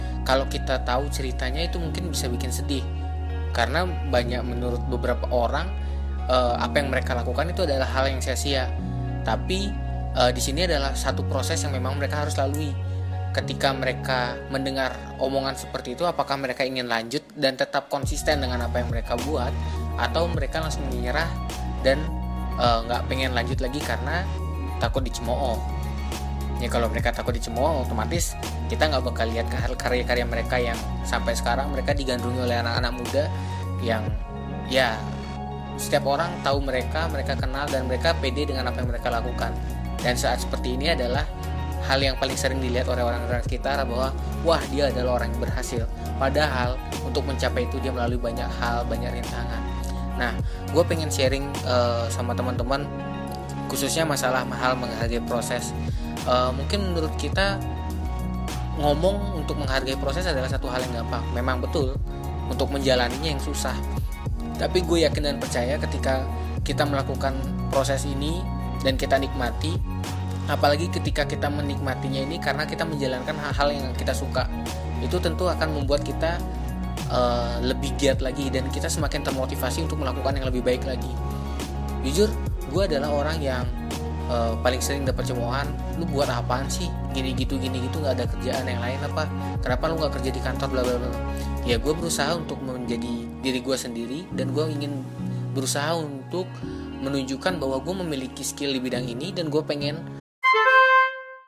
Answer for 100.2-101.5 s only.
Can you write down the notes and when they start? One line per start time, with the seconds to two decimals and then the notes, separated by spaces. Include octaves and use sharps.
100.43 C6
100.54 A4
100.65 C5